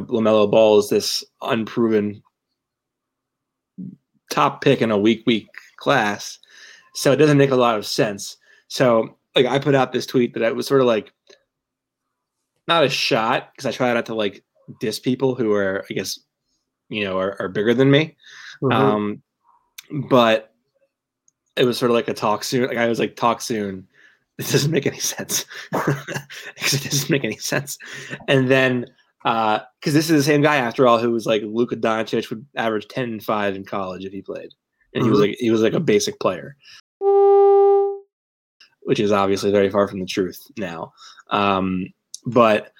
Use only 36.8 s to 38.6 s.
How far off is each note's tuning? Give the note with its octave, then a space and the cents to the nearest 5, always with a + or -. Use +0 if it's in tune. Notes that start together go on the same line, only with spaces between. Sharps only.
G4 +25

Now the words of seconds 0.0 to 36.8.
LaMelo Ball is this unproven top pick in a week week class. So it doesn't make a lot of sense. So like I put out this tweet that it was sort of like not a shot because I try not to like diss people who are I guess you know are, are bigger than me. Mm-hmm. Um, but it was sort of like a talk soon. Like I was like talk soon. This doesn't make any sense because it doesn't make any sense. And then because uh, this is the same guy after all who was like Luka Doncic would average 10 and 5 in college if he played. And mm-hmm. he was mm-hmm. like he was like a basic player,